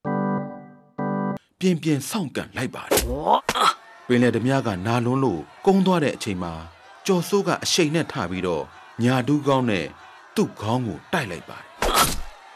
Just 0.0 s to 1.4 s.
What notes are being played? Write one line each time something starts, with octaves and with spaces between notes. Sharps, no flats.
D3 G3 B3
D3 G3 B3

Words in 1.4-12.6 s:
ပြင်းပြင်းစောင့်ကန်လိုက်ပါတယ်ဟောပင်လယ်ဓမြကနာလွန်းလို့ကုန်းသွားတဲ့အချိန်မှာကြော်ဆိုးကအရှိန်နဲ့ထပြီးတော့ညာဒူးကောင်းနဲ့သူ့ခေါင်းကိုတိုက်လိုက်ပါတယ်